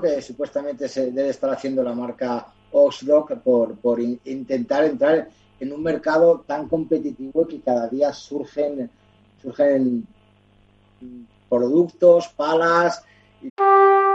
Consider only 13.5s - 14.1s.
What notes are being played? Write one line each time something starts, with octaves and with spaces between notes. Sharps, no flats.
G4